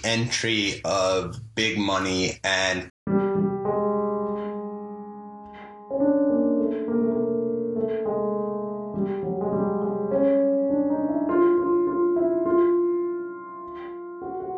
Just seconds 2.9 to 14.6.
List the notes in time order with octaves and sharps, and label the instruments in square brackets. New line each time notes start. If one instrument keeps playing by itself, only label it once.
[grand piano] G3
G3
G#3
C#4
D4
A#3
A3
A#3
A3
A#3
A3
G#3
G3
F#3
G#3
G3
G#3
C#4
D4
D#4
E4
F4
F4
F4
E4
F4
F#4
F#4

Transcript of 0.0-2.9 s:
entry of big money and